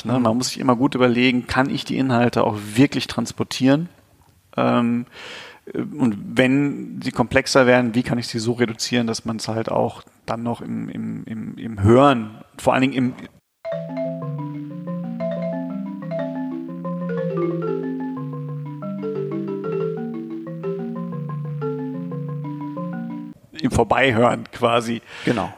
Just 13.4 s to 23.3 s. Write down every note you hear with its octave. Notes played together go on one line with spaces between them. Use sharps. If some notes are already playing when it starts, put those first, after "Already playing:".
E5
E3 D5
C4
E5
E3
D3
D4
D4
F3
F3
A#3
F3 E5
D5
F3
E5
C4
G3
D4
E3
E5
C4 D5
C4
E4
F3
F3
F3
A#4
E3 C5
G4
E3 F4
E4
E3
A4
C4 G4
C4
C4
D3
D3
D3
D4
G3
D4 A4
D3 G4
G3 E4
D4 G4
E3 A4
G4
E3 A4
A#3
E4
E4
E3
F3 G4
A#3
F3
D3
D3
D3
C4 A4
C4
F3
D3
D3
D4
D4
F3
A#3
D4